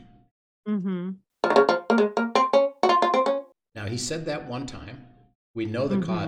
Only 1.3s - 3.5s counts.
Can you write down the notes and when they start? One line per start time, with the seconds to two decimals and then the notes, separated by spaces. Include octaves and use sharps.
1.44 F3
1.50 D#3
1.56 C#3
1.69 F3
1.90 A#3
1.98 G#3
2.17 A#3
2.35 C4
2.53 C#4
2.83 F#4
2.89 F4
3.02 F4
3.14 C4
3.26 C#4